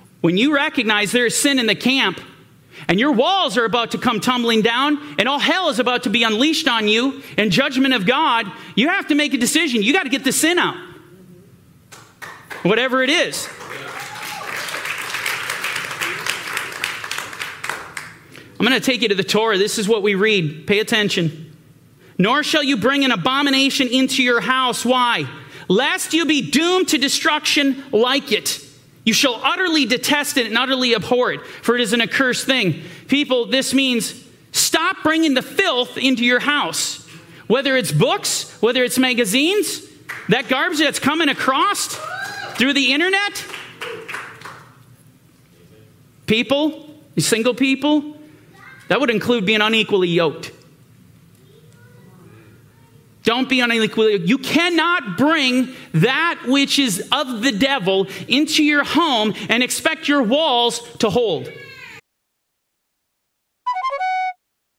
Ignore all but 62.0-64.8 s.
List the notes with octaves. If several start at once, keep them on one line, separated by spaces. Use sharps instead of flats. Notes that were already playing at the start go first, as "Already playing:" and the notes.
B5
F#5
C6
C#5
F#5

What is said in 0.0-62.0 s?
when you recognize there is sin in the camp and your walls are about to come tumbling down and all hell is about to be unleashed on you in judgment of God, you have to make a decision. You got to get the sin out. Whatever it is. I'm going to take you to the Torah. This is what we read. Pay attention. Nor shall you bring an abomination into your house. Why? Lest you be doomed to destruction like it. You shall utterly detest it and utterly abhor it, for it is an accursed thing. People, this means stop bringing the filth into your house. Whether it's books, whether it's magazines, that garbage that's coming across through the internet. People, single people, that would include being unequally yoked. Don't be unequally. You cannot bring that which is of the devil into your home and expect your walls to hold.